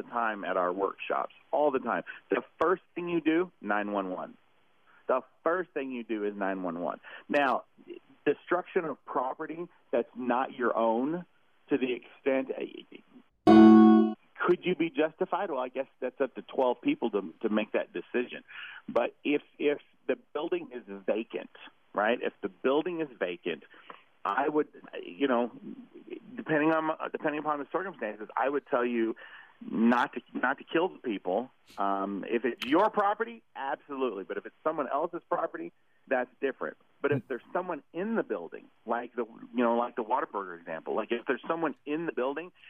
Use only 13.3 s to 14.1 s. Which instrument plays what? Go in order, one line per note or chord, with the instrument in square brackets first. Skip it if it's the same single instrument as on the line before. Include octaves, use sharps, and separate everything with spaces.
[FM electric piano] A3 E4 [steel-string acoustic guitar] F#4